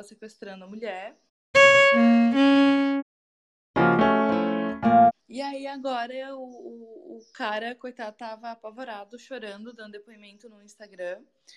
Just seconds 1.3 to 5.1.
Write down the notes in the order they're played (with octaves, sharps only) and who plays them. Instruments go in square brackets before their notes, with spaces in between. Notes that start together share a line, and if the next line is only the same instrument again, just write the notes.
[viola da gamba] C#5
A#3
C#4
[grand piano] C#3 F3 A#3 [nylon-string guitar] F#4 G4 D#5
[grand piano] A3 C#4
[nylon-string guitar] F3 E4
[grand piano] A#2 [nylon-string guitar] F3 A3 A#3